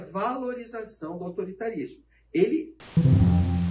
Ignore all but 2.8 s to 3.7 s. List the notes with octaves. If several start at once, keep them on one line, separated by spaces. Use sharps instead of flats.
E3
C3
F#2
F2